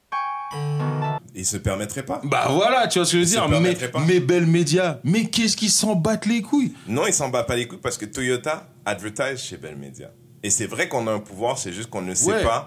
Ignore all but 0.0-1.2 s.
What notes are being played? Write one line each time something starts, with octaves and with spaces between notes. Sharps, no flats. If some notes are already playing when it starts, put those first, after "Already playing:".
G5 G#5 C#6
D3 B5
B2 D#3 E3
E5 A5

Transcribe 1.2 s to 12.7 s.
Ils se permettraient pas. Bah voilà, tu vois ce que je veux dire. Mais mes belles médias, mais qu'est-ce qu'ils s'en battent les couilles? Non, ils s'en battent pas les couilles parce que Toyota advertise chez Bell Media. Et c'est vrai qu'on a un pouvoir, c'est juste qu'on ne sait Ouais, pas.